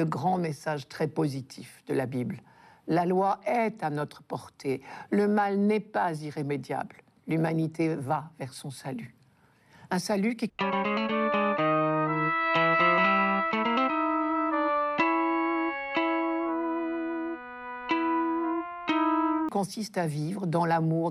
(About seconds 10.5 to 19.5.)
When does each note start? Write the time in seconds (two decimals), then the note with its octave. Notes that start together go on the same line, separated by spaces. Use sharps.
10.61 G3 C#4 C#5
10.73 G3
10.85 G#3
10.97 A3
11.09 A3 D4 D5
11.34 G#3
11.58 D#3 D#4 D#5
12.06 E4 E5
12.55 E3
12.80 F3
12.98 F#3
13.04 G3
13.53 A3 E4 E5
13.65 A#3
13.77 C4
13.90 D#4
14.50 D4 D5
14.99 C#4 E4 C#5
15.97 E4
16.45 B3 B4
17.91 E4
18.40 F4
18.88 D#4 E4